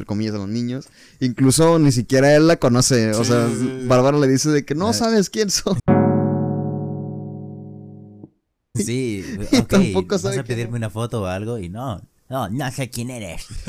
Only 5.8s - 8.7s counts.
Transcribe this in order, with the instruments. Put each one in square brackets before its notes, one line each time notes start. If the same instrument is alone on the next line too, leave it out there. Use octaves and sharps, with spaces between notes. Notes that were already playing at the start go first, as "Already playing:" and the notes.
[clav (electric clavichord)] G#2 F#3 [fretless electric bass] D3 A3 B3